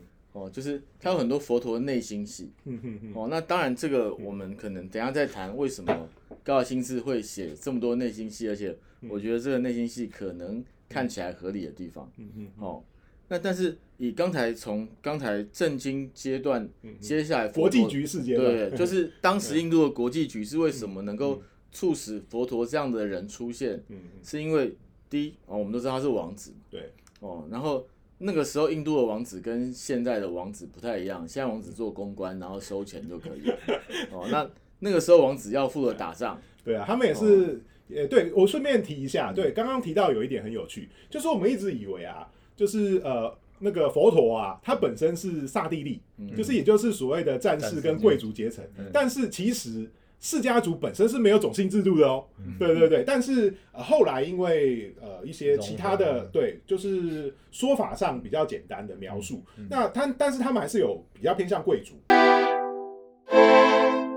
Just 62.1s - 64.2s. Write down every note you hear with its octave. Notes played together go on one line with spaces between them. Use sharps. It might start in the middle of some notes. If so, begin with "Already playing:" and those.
Already playing: B3 E4 G4
A3 C4 E4 A4 C5